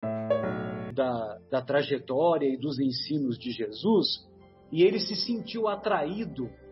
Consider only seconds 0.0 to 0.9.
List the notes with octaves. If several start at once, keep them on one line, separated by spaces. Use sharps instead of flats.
A2 E5
C#5
B1